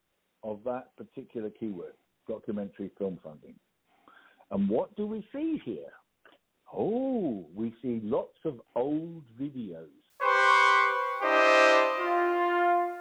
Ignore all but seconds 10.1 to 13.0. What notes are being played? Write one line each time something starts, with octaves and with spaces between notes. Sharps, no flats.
G4 B4 C5 C#6
D4 E4 G4 C5 D#5
F4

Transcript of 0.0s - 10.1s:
of that particular keyword, documentary film funding. And what do we see here? Oh, we see lots of old videos,